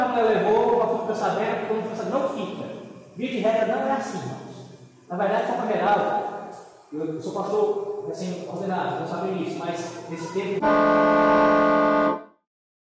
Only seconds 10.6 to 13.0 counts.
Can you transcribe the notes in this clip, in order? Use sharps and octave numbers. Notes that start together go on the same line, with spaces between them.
F3 G#3 A3 D4